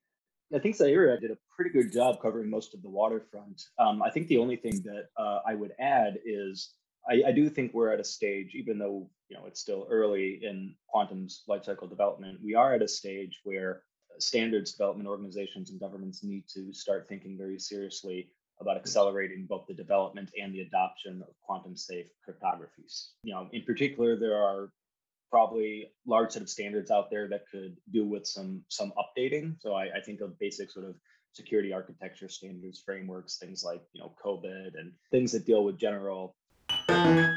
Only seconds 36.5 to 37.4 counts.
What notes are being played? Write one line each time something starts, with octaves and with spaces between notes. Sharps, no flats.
F#7
F3
E3
G#6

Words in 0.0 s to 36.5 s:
I think Zaira did a pretty good job covering most of the waterfront. Um, I think the only thing that uh, I would add is I, I, do think we're at a stage, even though you know it's still early in quantum's lifecycle development, we are at a stage where standards development organizations and governments need to start thinking very seriously about accelerating both the development and the adoption of quantum safe cryptographies. You know, in particular, there are probably large set of standards out there that could do with some some updating. So I, I think of basic sort of security architecture standards frameworks, things like you know COBIT and things that deal with general